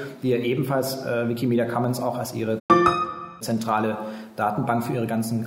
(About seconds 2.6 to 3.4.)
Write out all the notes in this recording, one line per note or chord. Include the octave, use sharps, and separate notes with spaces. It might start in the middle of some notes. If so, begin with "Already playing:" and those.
F3 D6
D#6